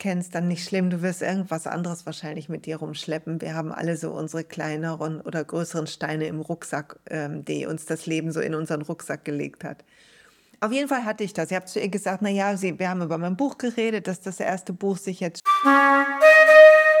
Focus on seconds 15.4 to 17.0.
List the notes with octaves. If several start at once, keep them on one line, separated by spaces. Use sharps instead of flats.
D6
C#4
D#5
D#5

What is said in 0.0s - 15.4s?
kennst, dann nicht schlimm. Du wirst irgendwas anderes wahrscheinlich mit dir rumschleppen. Wir haben alle so unsere kleineren oder größeren Steine im Rucksack, ähm, die uns das Leben so in unseren Rucksack gelegt hat. Auf jeden Fall hatte ich das. Ich habe zu ihr gesagt, na ja, wir haben über mein Buch geredet, dass das erste Buch sich jetzt